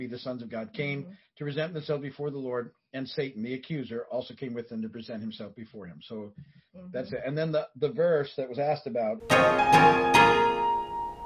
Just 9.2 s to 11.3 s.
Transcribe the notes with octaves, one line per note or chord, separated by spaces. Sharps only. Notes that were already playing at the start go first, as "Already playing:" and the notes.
Already playing: A#3
F3 C4 F4 G#4 C#5 D#5
G#5
F3 C4 F4 A#4 C#5 G#5
A#3 F4 G#4 D#5 A#5